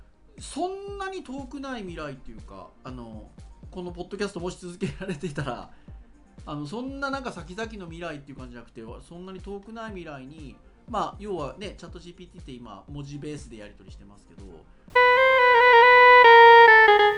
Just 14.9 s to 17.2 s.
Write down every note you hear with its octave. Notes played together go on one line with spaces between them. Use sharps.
B4
C5
B4
A#4
B4
A#4
B4
A#4
A4
G#4
G#4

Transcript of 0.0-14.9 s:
そんなに遠くない未来っていうかあのこのポッドキャストもし続けられていたらあのそんななんか先々の未来っていう感じじゃなくてそんなに遠くない未来に まあ要はねチャット GPT って今文字ベースでやり取りしてますけど